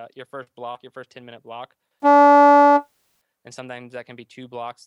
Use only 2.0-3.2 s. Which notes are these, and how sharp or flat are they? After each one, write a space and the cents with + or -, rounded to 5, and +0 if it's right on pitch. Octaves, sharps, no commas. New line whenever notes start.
D4 -35